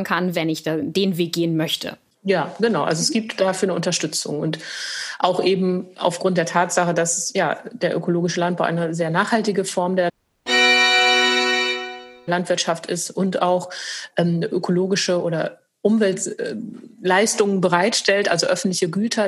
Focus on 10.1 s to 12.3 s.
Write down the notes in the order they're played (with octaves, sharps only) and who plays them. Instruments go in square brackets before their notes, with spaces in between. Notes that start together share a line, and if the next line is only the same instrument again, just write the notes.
[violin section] B3 F#4 E6 F#6 A#6 D7